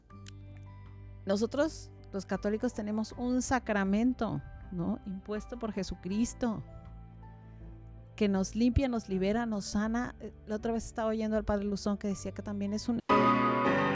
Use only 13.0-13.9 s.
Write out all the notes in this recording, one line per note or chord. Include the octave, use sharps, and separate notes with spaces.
C#2 B2 G#3 C#4 B5 D#6
G1 G2 G3 C#4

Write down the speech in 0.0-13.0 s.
nosotros los católicos tenemos un sacramento, ¿no? Impuesto por Jesucristo que nos limpia, nos libera, nos sana. Eh, la otra vez estaba oyendo al padre Luzón que decía que también es un